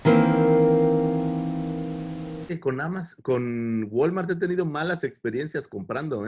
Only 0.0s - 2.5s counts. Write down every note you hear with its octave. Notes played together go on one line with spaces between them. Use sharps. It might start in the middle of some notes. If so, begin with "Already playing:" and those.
D#3 E3 A#3 C4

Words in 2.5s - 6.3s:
que con Amazon, con Walmart he tenido malas experiencias comprando,